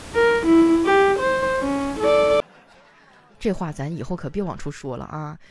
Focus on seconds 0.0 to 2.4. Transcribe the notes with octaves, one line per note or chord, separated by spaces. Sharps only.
A#4
E4
G4
C5
C#4
A4 D5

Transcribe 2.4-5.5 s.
这话咱以后可别往出说了啊！